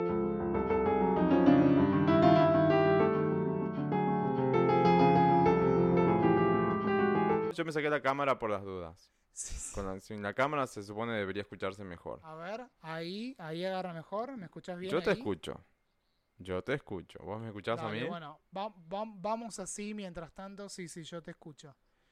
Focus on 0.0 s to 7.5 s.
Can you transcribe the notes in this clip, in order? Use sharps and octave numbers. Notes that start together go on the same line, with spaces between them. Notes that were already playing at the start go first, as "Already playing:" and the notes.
Already playing: F3 A4
C#2
G#3
C#2
C2 A4
C2 A4
C2 G#4
F#3
F2 D#4
F3 C#4
C#3 D4
C#3
G2
D#3
G2 E4
D#3 F4
G2 E4
D#3
D#3 G4
G3
A3 A4
D#3
F#3
A3
A3
D3
F#3 G#4
A3
C3
C3
F3 A4
F3 G#4
F2 G#4
C#3 G#4
F3 G#4
F2
C2 A4
C3
F3
F3
A4
A2 G#4
E3 G4
E3 G4
A3
G#3
G#3 G4
G#3 F#4
E3 G#4
A4